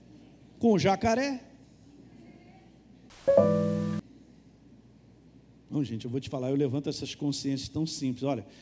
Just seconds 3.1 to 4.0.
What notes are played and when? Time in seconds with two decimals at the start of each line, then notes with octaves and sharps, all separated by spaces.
3.28 C#5
3.37 G#2 E3 B4 D5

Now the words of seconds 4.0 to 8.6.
Não, gente, eu vou te falar, eu levanto essas consciências tão simples. Olha,